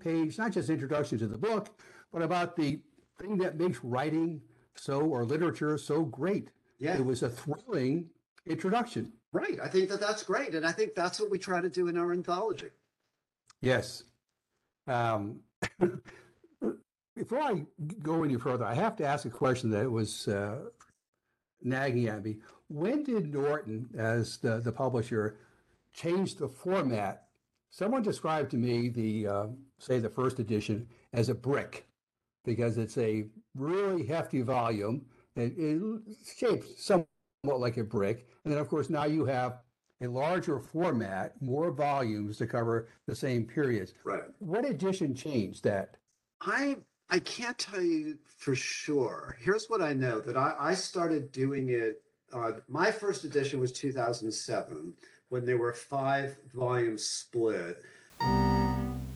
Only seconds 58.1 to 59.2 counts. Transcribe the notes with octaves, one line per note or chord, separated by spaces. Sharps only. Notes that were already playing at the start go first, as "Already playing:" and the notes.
C2 G3 B3 A#5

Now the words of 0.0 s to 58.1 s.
page, not just introduction to the book, but about the thing that makes writing so or literature so great. Yeah, it was a thrilling introduction. Right. I think that that's great, and I think that's what we try to do in our anthology. Yes, um, before I go any further, I have to ask a question that was uh, nagging at me. When did Norton, as the, the publisher, change the format? Someone described to me the, uh, say, the first edition as a brick because it's a really hefty volume. It, it shaped somewhat like a brick. And then, of course, now you have a larger format, more volumes to cover the same periods. Right. What edition changed that? I I can't tell you for sure. Here's what I know that I, I started doing it. Uh, my first edition was 2007 when there were five volumes split.